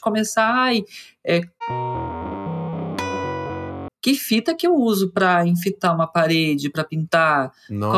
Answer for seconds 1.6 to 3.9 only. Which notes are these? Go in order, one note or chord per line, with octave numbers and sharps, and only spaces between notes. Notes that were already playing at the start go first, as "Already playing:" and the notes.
Already playing: A#4
B2
E2
G2
E3
G2
F#2 B4
C#3
F#2